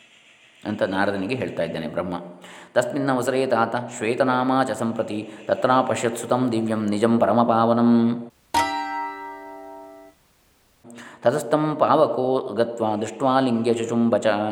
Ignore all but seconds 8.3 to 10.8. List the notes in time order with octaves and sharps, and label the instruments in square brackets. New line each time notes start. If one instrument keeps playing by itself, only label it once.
[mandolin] D4 G4 E5 [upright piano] A#5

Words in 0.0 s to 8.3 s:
ಅಂತ ನಾರದನಿಗೆ ಹೇಳ್ತಾ ಇದ್ದಾನೆ ಬ್ರಹ್ಮ. ತಸ್ಮಿನ್ನವಸರೇ ತಾತ ಶ್ವೇತನಾಮ ಚ ಸಂಪ್ರತಿ ತತ್ರ ಪಶ್ಯತ್ಸುತಂ ದಿವ್ಯಂ ನಿಜಂ ಪರಮಪಾವನಂ.